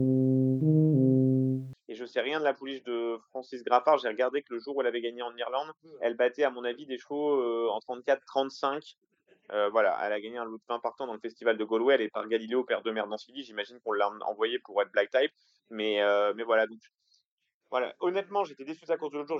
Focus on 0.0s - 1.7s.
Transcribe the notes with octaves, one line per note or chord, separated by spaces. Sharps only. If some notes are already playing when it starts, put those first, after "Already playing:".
Already playing: C3
D#3
C3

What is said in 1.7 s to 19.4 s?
Et je sais rien de la pouliche de Francis Graffard. J'ai regardé que le jour où elle avait gagné en Irlande, elle battait, à mon avis, des chevaux euh, en 34-35. Euh, voilà, elle a gagné un lot de 20 partants dans le festival de Galway. Elle est par Galiléo, père de mère d'Ancilly. J'imagine qu'on l'a envoyé pour être black type. Mais, euh, mais voilà, donc voilà, honnêtement, j'étais déçu de sa course de l'autre jour.